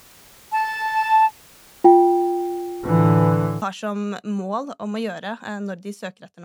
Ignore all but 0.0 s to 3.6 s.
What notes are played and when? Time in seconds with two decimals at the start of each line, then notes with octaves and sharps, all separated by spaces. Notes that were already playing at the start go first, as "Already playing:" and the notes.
0.52 A5
1.84 F4 G5
2.85 A2 D3 E3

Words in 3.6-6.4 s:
har som mål om å gjøre eh, når de søker etter